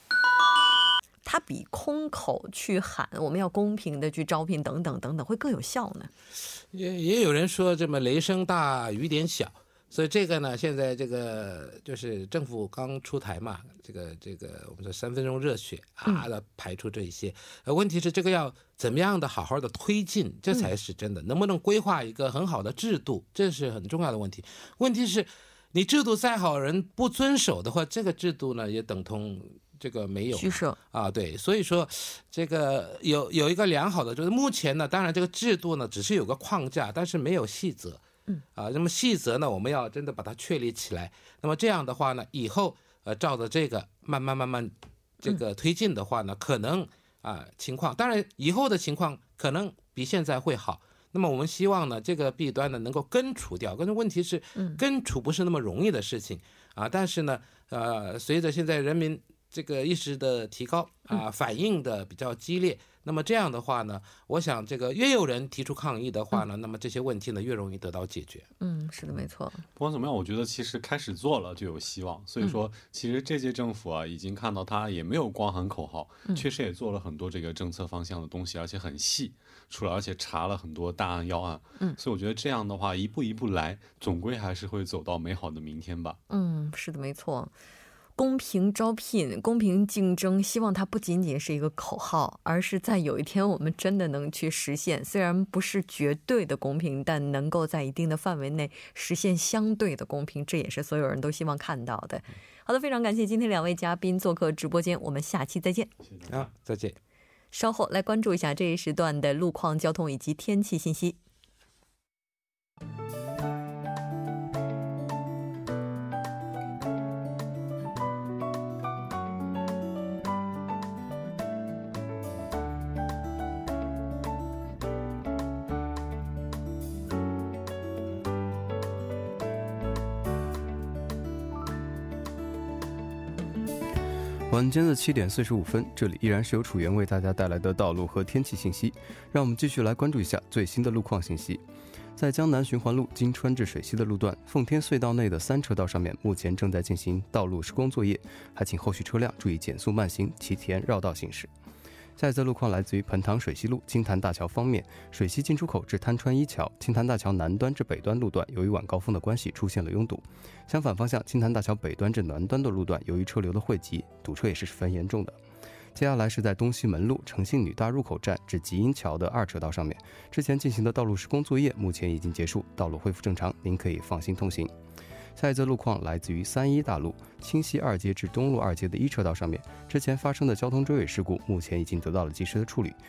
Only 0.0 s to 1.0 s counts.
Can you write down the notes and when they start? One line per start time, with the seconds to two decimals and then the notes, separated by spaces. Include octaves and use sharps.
0.11 F#6
0.24 B5
0.40 D6
0.56 F#7
0.72 G7